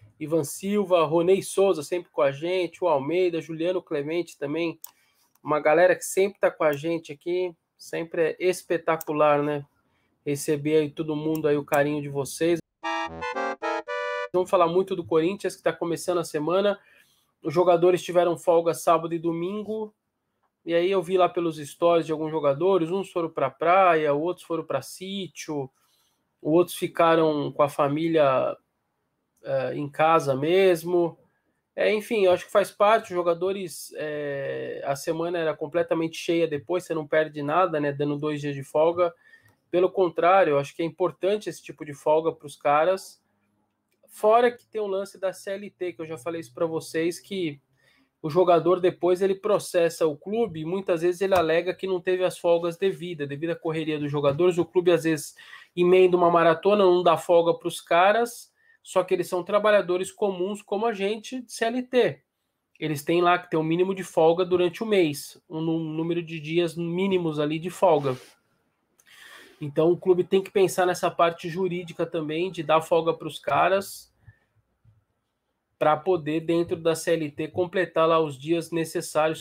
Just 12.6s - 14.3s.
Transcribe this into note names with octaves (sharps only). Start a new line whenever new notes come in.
E4 G#5 A#5 D6
E2
B4 A5 C6
A#3 C#4 G4 C5
E4 A4 A#4 D#5 G#5
B4 D5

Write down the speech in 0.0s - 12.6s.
Ivan Silva, Ronei Souza, sempre com a gente, o Almeida, Juliano Clemente também, uma galera que sempre está com a gente aqui, sempre é espetacular, né? Receber aí todo mundo aí o carinho de vocês.